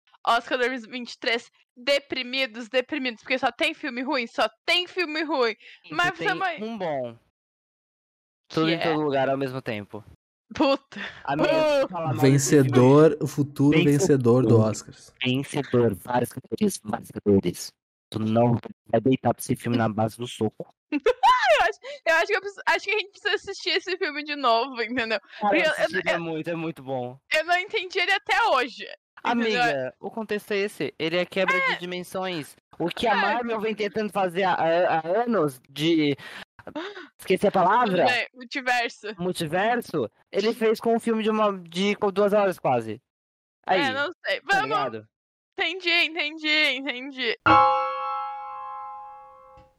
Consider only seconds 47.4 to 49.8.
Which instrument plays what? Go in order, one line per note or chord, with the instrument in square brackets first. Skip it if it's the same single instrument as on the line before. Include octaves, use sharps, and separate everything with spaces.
[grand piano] C5 G#5 C#6 E6 F6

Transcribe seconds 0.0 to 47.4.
Oscar 2023 deprimidos, deprimidos, porque só tem filme ruim, só tem filme ruim. Mas tem semana... um bom. Tudo em é? todo lugar ao mesmo tempo. Puta. Desse filme. Vencedor, o futuro Vencedor. vencedor do Oscars. Vencedor, vários categorias, vários categorias. Tu não vai deitar pra esse filme na base do soco. Eu acho que, eu preciso- acho que a gente precisa assistir esse filme de novo, entendeu? Cara, Eu- eu- é muito, é muito bom. Eu não entendi ele até hoje. entendeu? Amiga, o contexto é esse. Ele é quebra de dimensões. O que a É. Marvel vem tentando fazer há, há- anos de. Esqueci a palavra? multiverso. Multiverso. Ele fez com um filme de uma. de duas horas quase. Aí, É, não sei. tá Vamos. ligado? Entendi, entendi, entendi.